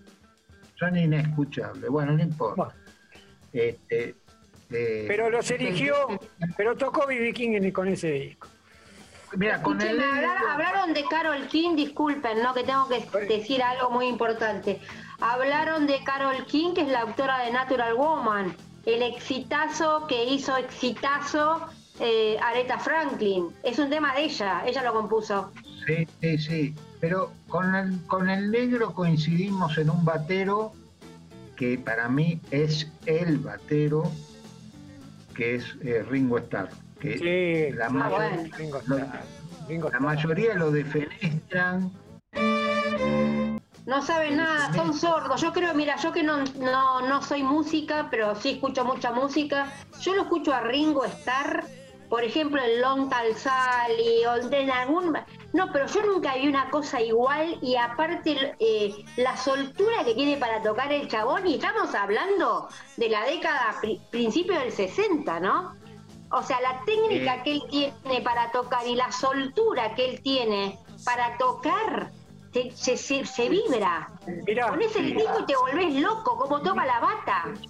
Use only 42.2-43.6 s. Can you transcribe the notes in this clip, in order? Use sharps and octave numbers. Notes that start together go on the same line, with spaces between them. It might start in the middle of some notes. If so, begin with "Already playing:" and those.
A3 D5
D2 C5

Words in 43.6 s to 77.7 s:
No saben nada, son sordos. Yo creo, mira, yo que no, no, no soy música, pero sí escucho mucha música. Yo lo escucho a Ringo Starr, por ejemplo, en Long Tal Sally, o en algún. No, pero yo nunca vi una cosa igual y aparte eh, la soltura que tiene para tocar el chabón, y estamos hablando de la década, pri- principio del 60, ¿no? O sea, la técnica que él tiene para tocar y la soltura que él tiene para tocar, se, se, se- se vibra. Mirá, Pones el disco y te volvés loco, como toca la bata.